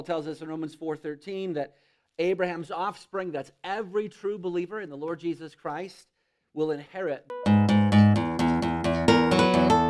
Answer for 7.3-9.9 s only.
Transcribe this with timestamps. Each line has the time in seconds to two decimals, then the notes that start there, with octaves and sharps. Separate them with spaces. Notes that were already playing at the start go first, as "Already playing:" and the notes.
Already playing: B4
7.46 G#2
7.69 G#2
7.92 G#2
8.16 E2
8.39 E2
8.62 E2
8.84 E2
9.08 E2 A#4
9.31 F#3
9.39 B4
9.54 E2
9.70 A4